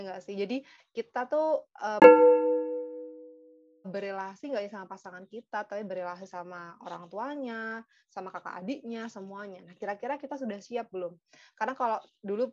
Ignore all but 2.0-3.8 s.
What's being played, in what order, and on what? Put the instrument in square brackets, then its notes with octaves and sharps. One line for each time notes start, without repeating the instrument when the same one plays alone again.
[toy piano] D#4 B4